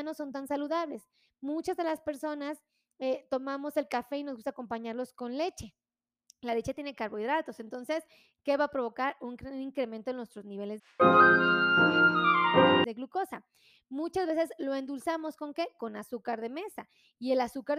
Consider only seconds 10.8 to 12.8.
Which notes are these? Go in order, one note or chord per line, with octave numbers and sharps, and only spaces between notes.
F3 G#3 C4 F4 C5 D#6
G6
F6
F3 A#3 D#4
D#6
D6
C6
A#5
G2 F3 C4 G4 C5